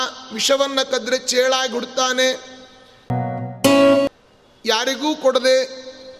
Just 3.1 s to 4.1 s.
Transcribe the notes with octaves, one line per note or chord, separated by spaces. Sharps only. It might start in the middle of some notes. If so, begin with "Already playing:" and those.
Already playing: B2 F#3 A#3
C#4 E4